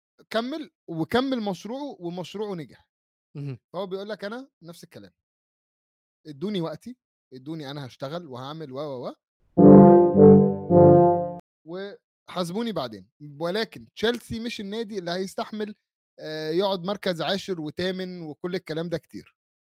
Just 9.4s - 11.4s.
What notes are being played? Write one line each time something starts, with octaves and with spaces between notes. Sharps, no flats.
G2 D3 F3
G2 D3
G2 D3 F3